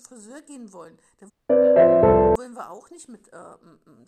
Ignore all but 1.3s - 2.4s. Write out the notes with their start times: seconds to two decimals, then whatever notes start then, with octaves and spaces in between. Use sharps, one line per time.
1.49 C4 B4 D5
1.76 F3 C5 E5
2.03 C2 A4 C5